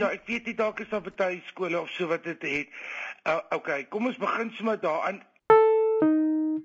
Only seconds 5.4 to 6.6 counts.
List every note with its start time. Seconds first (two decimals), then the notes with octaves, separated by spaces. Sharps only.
5.50 A4
6.02 D#4